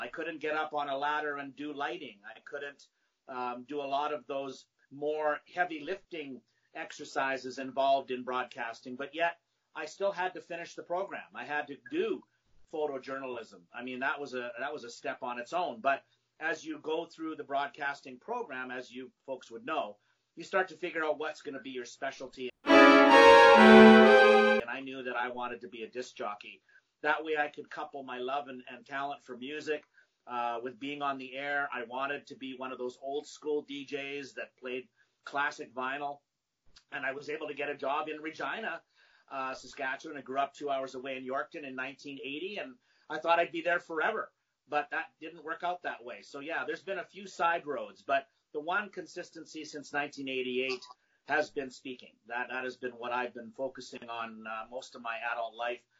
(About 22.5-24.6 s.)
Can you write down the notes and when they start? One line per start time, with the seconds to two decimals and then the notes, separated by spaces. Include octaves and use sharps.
22.67 C#4 D4 E4 G#4 D5
23.09 A#4 C5 C#5 G#5 A#5
23.57 A3 F#4 B4 G5
24.02 G#4 C5 G5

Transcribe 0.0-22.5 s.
I couldn't get up on a ladder and do lighting. I couldn't um, do a lot of those more heavy lifting exercises involved in broadcasting. But yet, I still had to finish the program. I had to do photojournalism. I mean, that was a that was a step on its own. But as you go through the broadcasting program, as you folks would know, you start to figure out what's going to be your specialty.